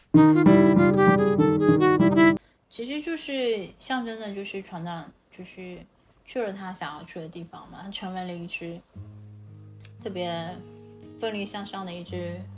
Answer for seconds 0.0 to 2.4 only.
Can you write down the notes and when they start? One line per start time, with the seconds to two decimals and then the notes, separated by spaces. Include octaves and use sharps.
0.14 D#3 D#4
0.34 F4
0.45 G3 E4
0.76 G3 F4
0.93 G#4
0.96 G4
1.08 G3
1.18 G#4
1.38 D#3 A4
1.59 G#4
1.68 D#3
1.79 F#4
1.99 G3 E4
2.11 D#4
2.15 E4